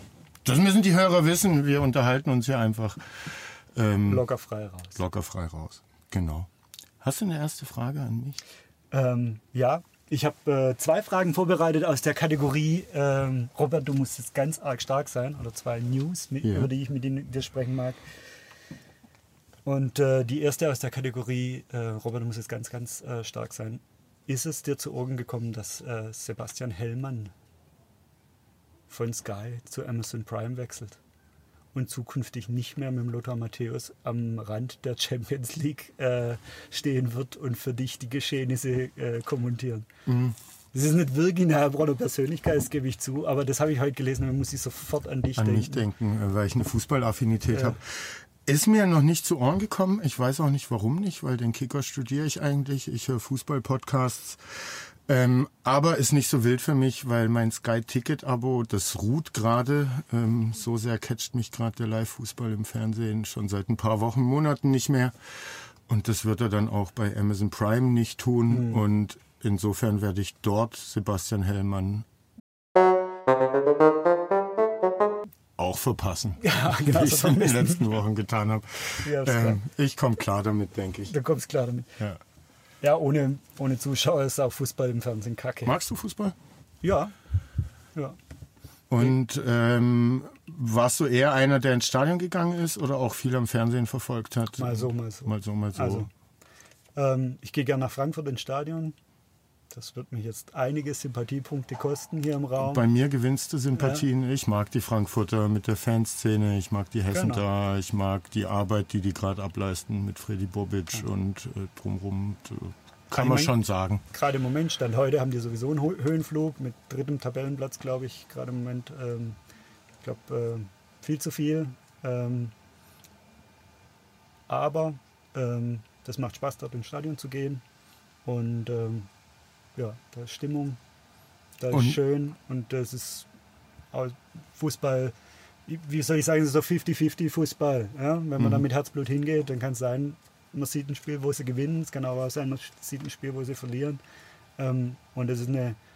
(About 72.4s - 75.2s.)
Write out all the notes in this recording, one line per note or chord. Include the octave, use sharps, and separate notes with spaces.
F#3
C3
C3
C#3
D3
D#3
F3
G3
A3
F#3
G#3